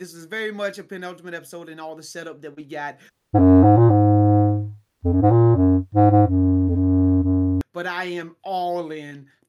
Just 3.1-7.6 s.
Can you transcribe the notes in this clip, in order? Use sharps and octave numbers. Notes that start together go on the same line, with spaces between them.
G#2
F#2
G#2
A#2
G#2
F2
F#2
G#2
A#2
F#2
G#2
G#2
F#2
F2
F#2
F#2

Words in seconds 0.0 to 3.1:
This is very much a penultimate episode and all the setup that we got.